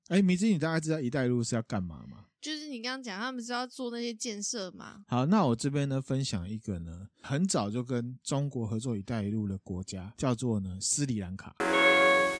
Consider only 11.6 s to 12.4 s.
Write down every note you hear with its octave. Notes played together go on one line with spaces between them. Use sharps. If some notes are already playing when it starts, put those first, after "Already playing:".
Already playing: E2 C#3 F#3
C#5